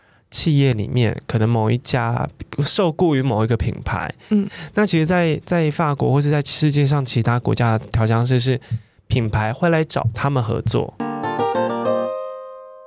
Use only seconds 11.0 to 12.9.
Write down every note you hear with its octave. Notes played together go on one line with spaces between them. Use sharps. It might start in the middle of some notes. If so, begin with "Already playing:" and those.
Already playing: D3 G3 A#3
F4 A4
G4 A#4
A#2 G3 A#3 A4 C5
A#4 D5
C5 D#5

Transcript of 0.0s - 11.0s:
企业里面，可能某一家受雇于某一个品牌。嗯，那其实在，在在法国或是在世界上其他国家的调香师是品牌会来找他们合作。